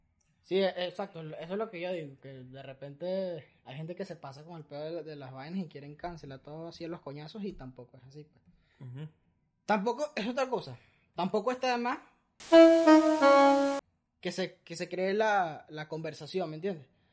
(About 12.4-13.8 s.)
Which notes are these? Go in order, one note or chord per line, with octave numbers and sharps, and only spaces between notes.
E4
D#4
C#4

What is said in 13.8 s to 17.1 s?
que se, que se cree la, la conversación, ¿me entiendes?